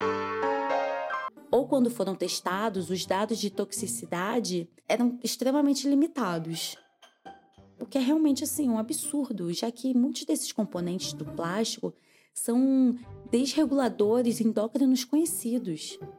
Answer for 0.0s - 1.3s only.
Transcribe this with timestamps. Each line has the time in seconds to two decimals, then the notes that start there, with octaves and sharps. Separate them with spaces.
0.01 G2 A4 C#6
0.42 C#4 A4 C#5 G#5 A#5 C#6
0.70 C5 C#5 D#5 F5 G5 A#5
1.10 C6 D6 E6 G6